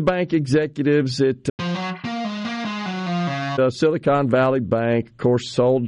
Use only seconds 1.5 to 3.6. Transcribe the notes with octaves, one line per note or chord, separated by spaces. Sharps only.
F3
F#3
A#3
G#3
A#3
G#3
F#3
F3
C#3